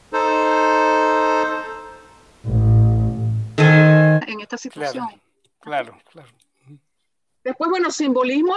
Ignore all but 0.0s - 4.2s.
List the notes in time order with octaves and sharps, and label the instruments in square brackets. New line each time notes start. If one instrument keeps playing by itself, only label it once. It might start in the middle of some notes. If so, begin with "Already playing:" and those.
[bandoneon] D#4 A4 C5
[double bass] A1
[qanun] D#3 A4 C5 G#5